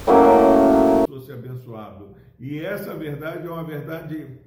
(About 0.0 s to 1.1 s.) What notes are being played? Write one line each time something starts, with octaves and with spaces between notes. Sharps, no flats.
A2 F#3 A#3 C#4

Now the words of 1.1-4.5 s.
fosse abençoado. E essa verdade é uma verdade